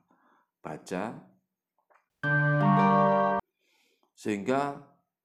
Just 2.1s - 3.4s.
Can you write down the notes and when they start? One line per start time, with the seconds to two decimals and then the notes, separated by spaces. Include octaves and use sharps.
2.23 D3 D4 G6
2.61 G3 F5 A#5 C#6
2.77 G4 A#4 D5 B5